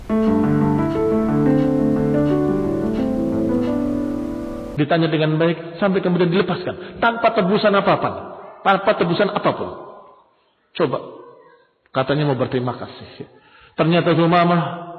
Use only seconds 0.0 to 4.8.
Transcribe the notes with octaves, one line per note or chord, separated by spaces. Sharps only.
A3
G2
D3
G2
E4
A4
A3
D3
C4
D3
A3
D3
D4
F#4
G3
A2
A3
C4
E3
A2
B3
D4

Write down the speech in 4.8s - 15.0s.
Ditanya dengan baik. Sampai kemudian dilepaskan. Tanpa tebusan apa-apa. Tanpa tebusan apa pun. Coba. Katanya mau berterima kasih. Ternyata Zumamah